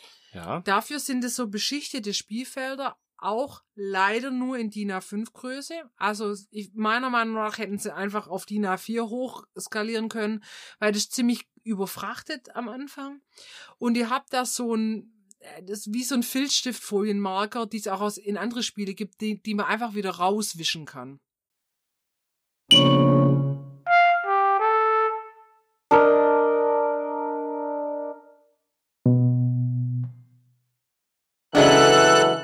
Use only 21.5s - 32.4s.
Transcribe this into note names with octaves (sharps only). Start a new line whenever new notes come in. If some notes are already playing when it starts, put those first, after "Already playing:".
A#1 C#3 B3 C#5 C#6 F#7
F5
G4
A4
D4 A#4 D#5
B2
C#3 E3 F#3 G#3 B3 D4 A4 F#6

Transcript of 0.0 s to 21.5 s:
Ja. Dafür sind es so beschichtete Spielfelder, auch leider nur in DIN A5 Größe. Also ich, meiner Meinung nach hätten sie einfach auf DIN A4 hoch skalieren können, weil das ziemlich überfrachtet am Anfang. Und ihr habt da so ein, das ist wie so ein Filzstiftfolienmarker, die es auch aus, in andere Spiele gibt, die, die man einfach wieder rauswischen kann.